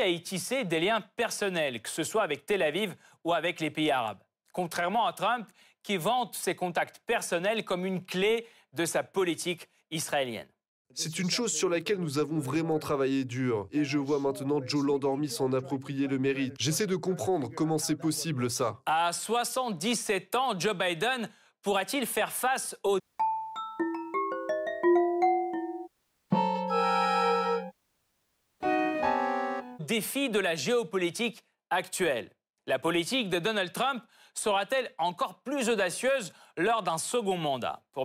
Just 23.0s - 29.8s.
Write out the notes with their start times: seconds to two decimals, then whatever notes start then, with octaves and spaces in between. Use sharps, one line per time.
23.20 A5
23.56 E6
23.80 E4
23.94 A#5
24.14 G4
24.32 C5
24.49 D#5
24.67 E5
24.83 F4
24.95 F5
25.22 F#5
25.53 E4
26.32 F#3 A4 C5 A#5
26.70 A#4 G5 G#5 E6
28.63 D#4 F#4 D#5
29.03 B3 C4 G4 C#5 G#5 A5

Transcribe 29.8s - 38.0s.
défis de la géopolitique actuelle? La politique de Donald Trump sera-t-elle encore plus audacieuse lors d'un second mandat Pour